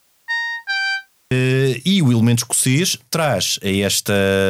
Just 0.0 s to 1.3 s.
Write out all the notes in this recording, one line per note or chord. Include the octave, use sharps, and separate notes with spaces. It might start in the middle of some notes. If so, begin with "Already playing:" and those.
A#5
G5